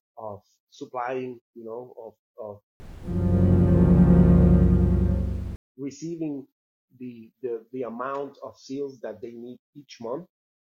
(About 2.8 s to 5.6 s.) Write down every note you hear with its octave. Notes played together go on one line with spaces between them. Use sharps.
F#1 C2 F#2 F3 F#3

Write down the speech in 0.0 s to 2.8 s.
of supplying, you know, of, of